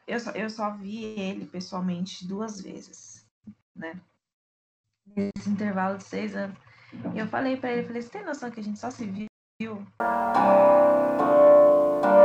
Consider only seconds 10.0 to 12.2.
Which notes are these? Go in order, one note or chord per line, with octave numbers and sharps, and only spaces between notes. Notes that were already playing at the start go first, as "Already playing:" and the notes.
Already playing: A2 G3 A#3
C3 E3 G3 D4
D3 F3 A3
D3 G3 A#3 D4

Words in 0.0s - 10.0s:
Eu só, eu só vi ele pessoalmente duas vezes, né? Nesse intervalo de seis anos. E eu falei para ele, falei, você tem noção que a gente só se viu